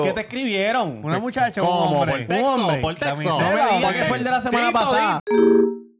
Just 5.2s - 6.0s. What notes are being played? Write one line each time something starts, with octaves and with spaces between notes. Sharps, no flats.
A#3 E4 G4 G#4